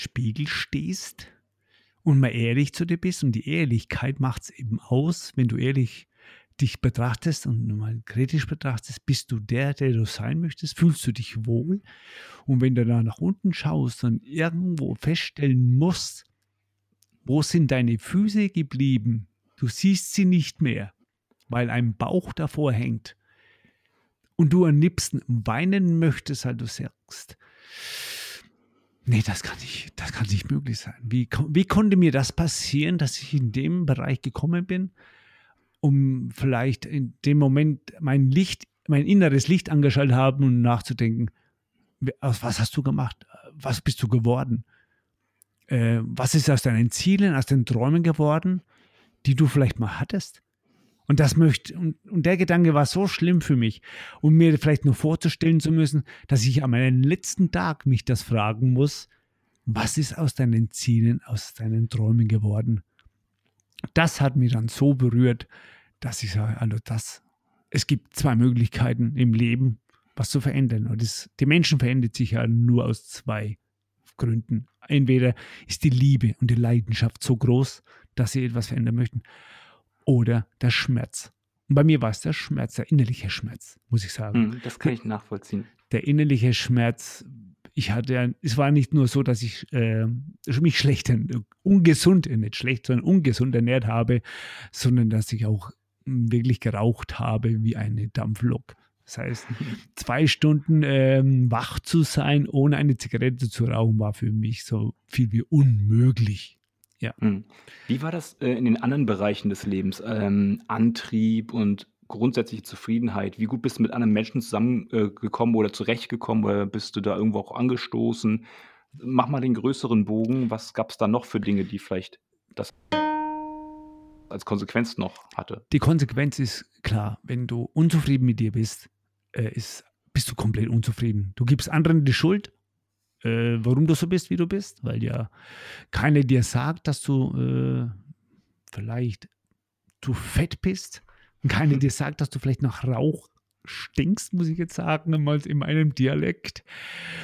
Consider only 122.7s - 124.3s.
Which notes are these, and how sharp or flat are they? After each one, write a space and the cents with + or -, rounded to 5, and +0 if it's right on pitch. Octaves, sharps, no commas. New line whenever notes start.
D#4 -20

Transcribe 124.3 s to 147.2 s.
als Konsequenz noch hatte? Die Konsequenz ist klar, wenn du unzufrieden mit dir bist, äh, ist, bist du komplett unzufrieden. Du gibst anderen die Schuld, äh, warum du so bist, wie du bist, weil ja keiner dir sagt, dass du äh, vielleicht zu fett bist und keiner dir sagt, dass du vielleicht nach Rauch stinkst, muss ich jetzt sagen, mal in meinem Dialekt.